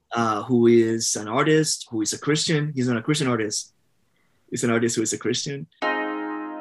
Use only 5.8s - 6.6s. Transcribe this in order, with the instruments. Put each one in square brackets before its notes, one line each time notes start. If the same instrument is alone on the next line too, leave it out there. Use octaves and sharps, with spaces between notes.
[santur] G#3 C4 F4 G#4 [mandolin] D#4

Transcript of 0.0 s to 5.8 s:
uh, who is an artist, who is a Christian. He's not a Christian artist. He's an artist who is a Christian.